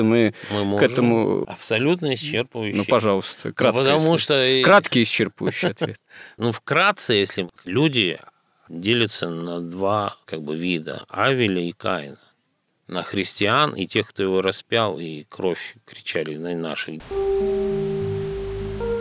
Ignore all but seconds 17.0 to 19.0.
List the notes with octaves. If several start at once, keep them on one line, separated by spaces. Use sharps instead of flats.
G#1 G4
G#3
D#3
G#2
G#1
G#3
A#4